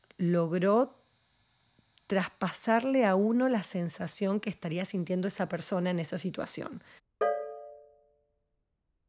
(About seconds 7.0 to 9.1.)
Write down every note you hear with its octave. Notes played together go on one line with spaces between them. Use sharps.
A4 C#5 D5 F5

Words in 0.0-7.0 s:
logró traspasarle a uno la sensación que estaría sintiendo esa persona en esa situación.